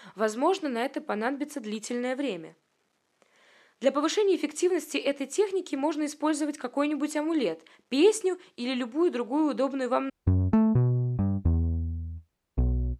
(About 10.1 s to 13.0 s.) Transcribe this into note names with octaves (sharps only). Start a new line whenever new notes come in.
F#2
A3
B2
G2
E2
B1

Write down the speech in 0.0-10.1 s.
Возможно, на это понадобится длительное время. Для повышения эффективности этой техники можно использовать какой-нибудь амулет, песню или любую другую удобную вам